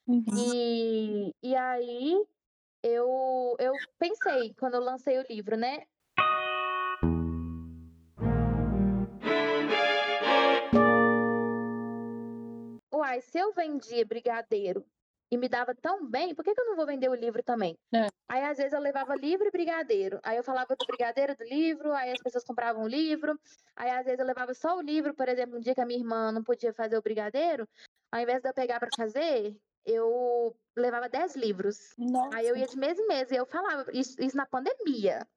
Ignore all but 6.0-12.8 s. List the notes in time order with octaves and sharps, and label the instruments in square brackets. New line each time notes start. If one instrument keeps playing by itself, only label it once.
[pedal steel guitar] F#4 D#5 D#6
[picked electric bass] E2
[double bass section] A#1 G#2 D#3 G#3 A#3
A#2 G3
[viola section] D3 D4 E4 B5
G#4 D5 F5 G#5
C#4 F4 A#4 C5 D5 G#5
[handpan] A#3 G#4 D5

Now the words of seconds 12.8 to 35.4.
Uai, se eu vendia brigadeiro e me dava tão bem, por que, que eu não vou vender o livro também? É. Aí, às vezes, eu levava livro e brigadeiro. Aí eu falava do brigadeiro do livro, aí as pessoas compravam o livro. Aí, às vezes, eu levava só o livro, por exemplo, um dia que a minha irmã não podia fazer o brigadeiro, ao invés de eu pegar para fazer, eu levava 10 livros. Nossa. Aí eu ia de mês em mês e eu falava, isso, isso na pandemia.